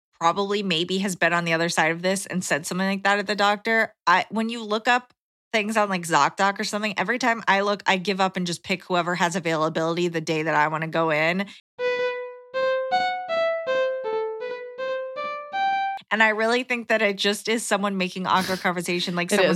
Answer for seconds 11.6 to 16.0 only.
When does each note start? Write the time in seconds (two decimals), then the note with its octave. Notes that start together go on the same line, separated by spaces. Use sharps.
11.80 B4
12.55 C5
12.92 F#5
13.29 E5
13.67 C5
14.04 A4
14.41 B4
14.79 C5
15.17 D5
15.54 G5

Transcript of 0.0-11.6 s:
probably maybe has been on the other side of this and said something like that at the doctor, I when you look up things on like ZocDoc or something, every time I look, I give up and just pick whoever has availability the day that I want to go in.